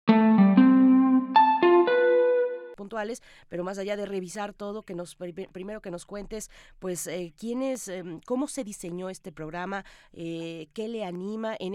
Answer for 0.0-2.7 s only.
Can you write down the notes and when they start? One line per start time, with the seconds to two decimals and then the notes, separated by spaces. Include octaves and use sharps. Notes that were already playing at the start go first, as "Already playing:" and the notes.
0.09 A3
0.38 G3
0.57 C4
1.36 A5
1.63 F4
1.87 B4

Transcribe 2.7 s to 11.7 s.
puntuales, pero más allá de revisar todo, que nos, primero que nos cuentes, pues, eh, quiénes, em, cómo se diseñó este programa, eh, qué le anima. En